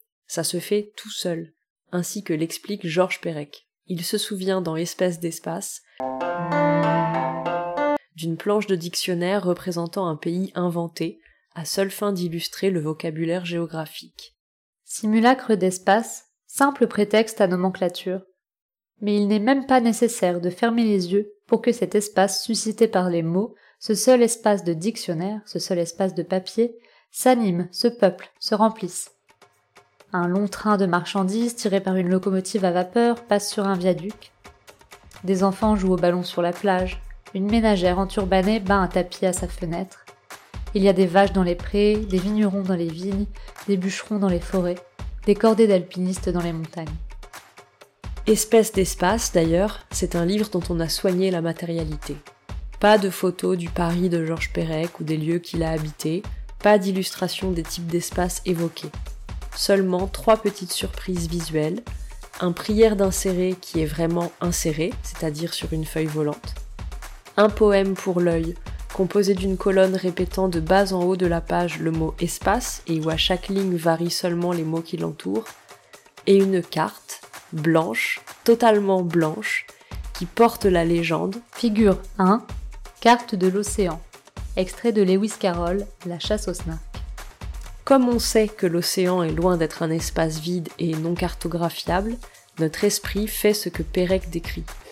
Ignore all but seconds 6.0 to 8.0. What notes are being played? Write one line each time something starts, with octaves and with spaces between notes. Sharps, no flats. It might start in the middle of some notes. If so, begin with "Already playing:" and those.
Already playing: C3
F3
E3
D4
A3
C3
F3
D4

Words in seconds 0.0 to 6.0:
ça se fait tout seul, ainsi que l'explique Georges Perec. Il se souvient dans Espèce d'espace